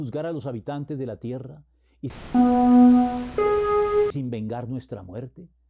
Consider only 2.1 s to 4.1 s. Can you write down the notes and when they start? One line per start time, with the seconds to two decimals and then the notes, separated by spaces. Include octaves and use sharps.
2.34 B3
3.38 G#4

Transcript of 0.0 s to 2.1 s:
juzgar a los habitantes de la tierra y